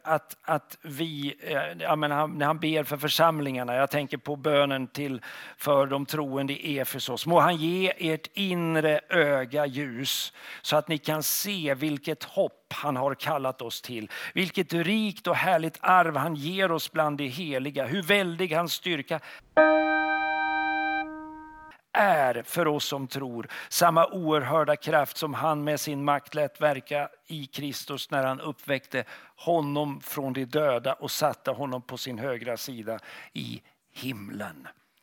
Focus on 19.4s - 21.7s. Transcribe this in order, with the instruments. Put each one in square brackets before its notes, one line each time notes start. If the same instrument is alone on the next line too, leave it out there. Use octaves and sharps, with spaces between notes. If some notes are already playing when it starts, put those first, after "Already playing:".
[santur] D#4 [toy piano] D#5 [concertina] G5